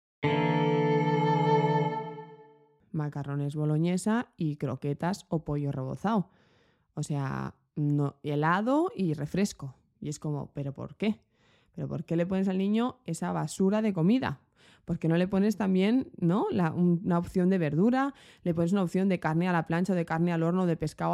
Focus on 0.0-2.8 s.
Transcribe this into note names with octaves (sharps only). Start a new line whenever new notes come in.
D3 E3 A#3 A4